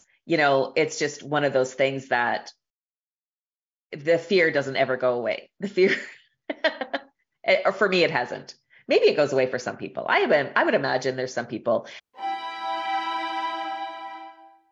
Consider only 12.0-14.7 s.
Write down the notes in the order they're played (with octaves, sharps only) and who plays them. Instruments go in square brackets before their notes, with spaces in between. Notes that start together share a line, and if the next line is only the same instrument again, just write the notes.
[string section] E4 G5 B5